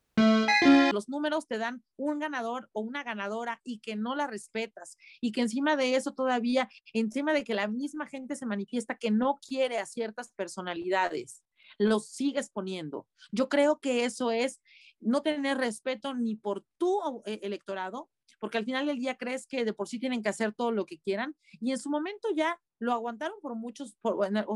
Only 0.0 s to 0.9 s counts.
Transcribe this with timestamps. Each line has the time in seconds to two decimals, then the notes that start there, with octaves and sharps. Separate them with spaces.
0.18 A3
0.48 G#5 B6 C7
0.62 C#4 F4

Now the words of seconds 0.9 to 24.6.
los números te dan un ganador o una ganadora y que no la respetas y que encima de eso todavía, encima de que la misma gente se manifiesta que no quiere a ciertas personalidades los sigues poniendo. Yo creo que eso es no tener respeto ni por tu eh, electorado, porque al final del día crees que de por sí tienen que hacer todo lo que quieran y en su momento ya lo aguantaron por muchos, o